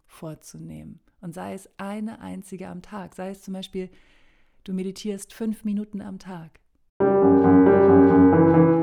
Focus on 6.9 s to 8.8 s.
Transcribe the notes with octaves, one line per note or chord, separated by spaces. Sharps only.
G3
F#2
F#2
G3
F#2
F#2
E3
E3